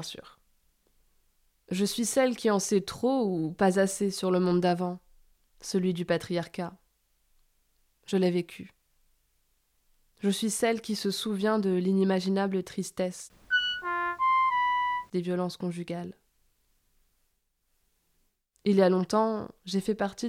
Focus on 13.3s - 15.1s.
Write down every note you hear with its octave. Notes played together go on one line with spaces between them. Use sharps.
F#6
F4
C6
B5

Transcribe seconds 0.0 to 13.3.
sûr. Je suis celle qui en sait trop ou pas assez sur le monde d'avant, celui du patriarcat. Je l'ai vécu. Je suis celle qui se souvient de l'inimaginable tristesse